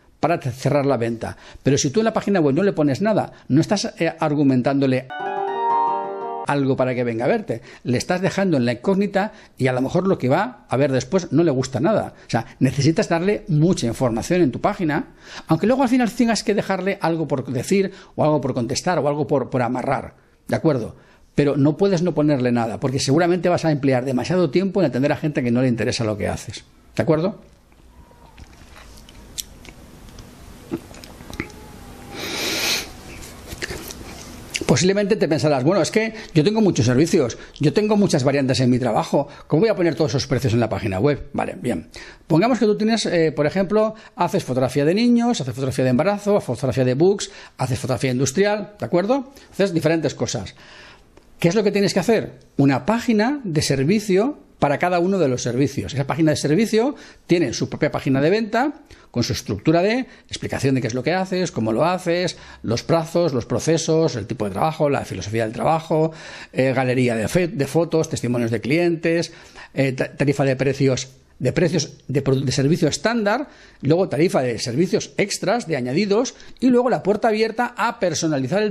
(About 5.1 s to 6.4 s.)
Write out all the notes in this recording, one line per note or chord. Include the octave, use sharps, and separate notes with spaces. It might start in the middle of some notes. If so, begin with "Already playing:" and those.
Already playing: D4 F#5
G3
G#5
G3
A#5
A#3
D4 C6
G3
G3
A#3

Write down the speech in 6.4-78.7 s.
algo para que venga a verte, le estás dejando en la incógnita y a lo mejor lo que va a ver después no le gusta nada. O sea, necesitas darle mucha información en tu página, aunque luego al final tengas que dejarle algo por decir o algo por contestar o algo por, por amarrar. ¿De acuerdo? Pero no puedes no ponerle nada, porque seguramente vas a emplear demasiado tiempo en atender a gente que no le interesa lo que haces. ¿De acuerdo? Posiblemente te pensarás, bueno, es que yo tengo muchos servicios, yo tengo muchas variantes en mi trabajo, ¿cómo voy a poner todos esos precios en la página web? Vale, bien. Pongamos que tú tienes, eh, por ejemplo, haces fotografía de niños, haces fotografía de embarazo, fotografía de books, haces fotografía industrial, ¿de acuerdo? Haces diferentes cosas. ¿Qué es lo que tienes que hacer? Una página de servicio para cada uno de los servicios. Esa página de servicio tiene su propia página de venta con su estructura de explicación de qué es lo que haces, cómo lo haces, los plazos, los procesos, el tipo de trabajo, la filosofía del trabajo, eh, galería de, fotos, testimonios de clientes, eh, tarifa de precios de precios de, de, servicio estándar, luego tarifa de servicios extras, de añadidos, y luego la puerta abierta a personalizar el